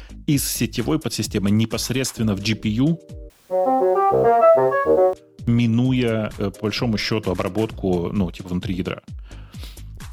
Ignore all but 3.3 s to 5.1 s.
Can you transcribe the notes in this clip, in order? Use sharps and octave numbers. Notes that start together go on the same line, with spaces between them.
F#3
C4
F#3
G4
C2
A#3
E5
C3
C#5
D#2
F#3